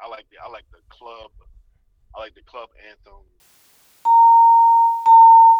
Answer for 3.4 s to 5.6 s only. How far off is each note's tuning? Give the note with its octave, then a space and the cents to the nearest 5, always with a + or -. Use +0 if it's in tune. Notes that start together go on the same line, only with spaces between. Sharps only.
A#5 -20
A#5 -40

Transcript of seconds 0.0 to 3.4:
I like the I like the club. I like the club anthem